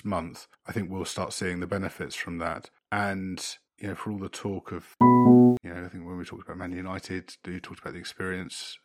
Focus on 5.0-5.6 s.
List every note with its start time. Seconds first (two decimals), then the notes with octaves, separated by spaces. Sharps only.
5.01 B2 B5
5.25 B2